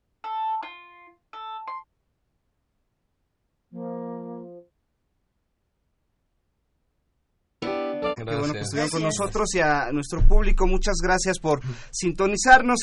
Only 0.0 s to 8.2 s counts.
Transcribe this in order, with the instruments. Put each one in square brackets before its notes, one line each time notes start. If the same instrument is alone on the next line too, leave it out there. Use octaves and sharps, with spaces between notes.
[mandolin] A4
F4
A4
C6
[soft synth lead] F3 [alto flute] A#3
[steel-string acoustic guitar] B3 D4 [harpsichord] E4 G4
[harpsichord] A4 D5 F5